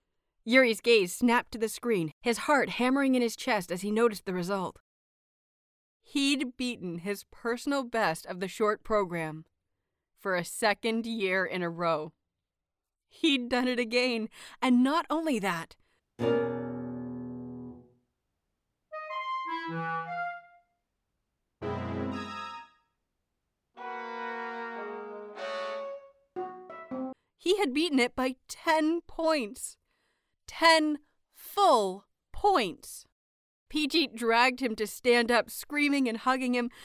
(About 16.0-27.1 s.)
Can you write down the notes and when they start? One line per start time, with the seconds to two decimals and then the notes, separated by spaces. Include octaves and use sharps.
16.19 E2 B2 C#4 E4 A#4 D5
18.93 D#5
19.10 C6
19.48 E4
19.70 E3
20.07 F5
21.61 F#2 B2 G#3 C4 E4
22.11 A#5 D#6 E6 G#6
23.77 A#3 F#4 B4
24.75 G#3
25.36 G#3 A3 F#4 C#5
26.36 F#4
26.70 E5
26.91 C4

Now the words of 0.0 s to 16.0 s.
Yuri's gaze snapped to the screen, his heart hammering in his chest as he noticed the result. He'd beaten his personal best of the short program for a second year in a row. He'd done it again, and not only that,